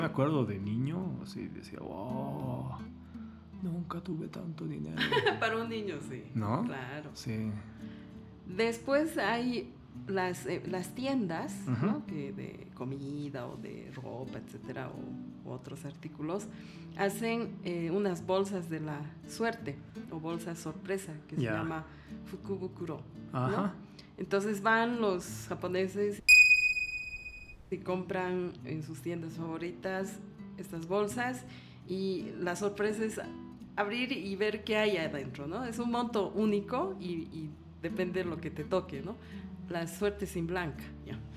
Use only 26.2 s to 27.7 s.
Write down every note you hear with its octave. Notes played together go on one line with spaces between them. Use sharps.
D#7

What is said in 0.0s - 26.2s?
acuerdo de niño, así decía, wow, nunca tuve tanto dinero. Para un niño, sí. ¿No? Claro. Sí. Después hay las, eh, las tiendas. ¿no? Que de comida o de ropa, etcétera, o, otros artículos, hacen eh, unas bolsas de la suerte o bolsas sorpresa que se llama fukubukuro. ¿no? Entonces van los japoneses